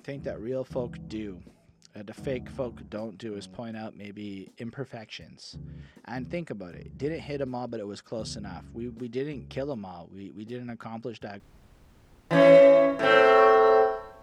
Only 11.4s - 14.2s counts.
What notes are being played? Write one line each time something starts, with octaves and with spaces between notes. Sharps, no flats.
E3 C#4
A2 C4